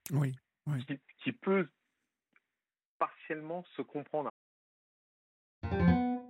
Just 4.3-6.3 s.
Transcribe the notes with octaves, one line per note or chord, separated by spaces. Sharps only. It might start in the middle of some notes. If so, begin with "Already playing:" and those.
A#2
G3
F3
B3